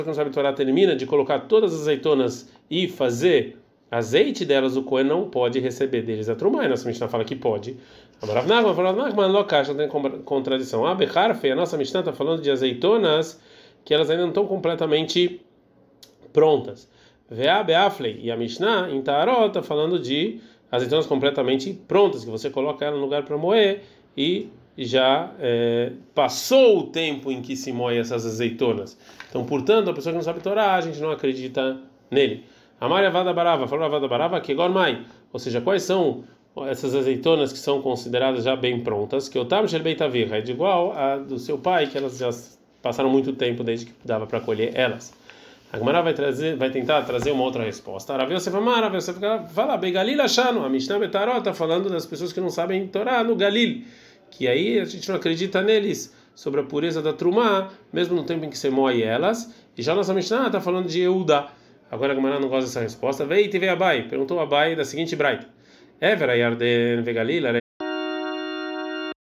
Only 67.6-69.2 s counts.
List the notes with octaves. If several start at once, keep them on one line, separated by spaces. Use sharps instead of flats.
D#4 F#4 F6